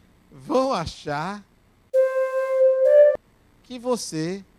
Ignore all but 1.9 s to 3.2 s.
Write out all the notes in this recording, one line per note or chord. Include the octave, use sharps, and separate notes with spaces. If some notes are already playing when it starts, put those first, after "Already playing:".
C5
D5